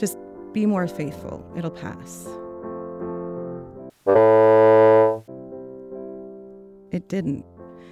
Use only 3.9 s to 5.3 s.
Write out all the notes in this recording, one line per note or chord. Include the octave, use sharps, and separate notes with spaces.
G2
A2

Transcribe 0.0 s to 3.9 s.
Just be more faithful, it'll pass.